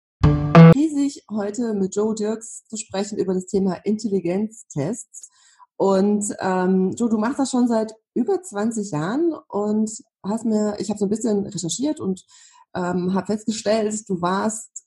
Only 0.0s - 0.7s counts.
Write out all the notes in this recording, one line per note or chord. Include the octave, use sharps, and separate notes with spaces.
D3
E3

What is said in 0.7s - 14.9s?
riesig, heute mit Joe Dirks zu sprechen über das Thema Intelligenztests. Und ähm, Joe, du machst das schon seit über 20 Jahren und hast mir, ich habe so ein bisschen recherchiert und ähm, habe festgestellt, du warst,